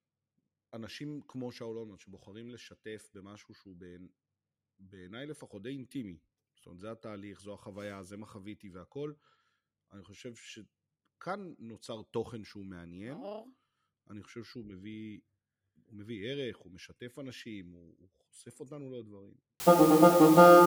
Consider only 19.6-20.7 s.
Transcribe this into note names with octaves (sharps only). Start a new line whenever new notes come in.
F3
D#3
D#3
F3
D#3
F3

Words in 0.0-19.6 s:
אנשים כמו שאול אולמרט שבוחרים לשתף במשהו שהוא בעיני בעיניי לפחות די אינטימי, זאת אומרת זה התהליך, זו החוויה, זה מה חוויתי והכל, אני חושב שכאן נוצר תוכן שהוא מעניין, אני חושב שהוא מביא, הוא מביא ערך, הוא משתף אנשים, הוא, הוא חושף אותנו לדברים.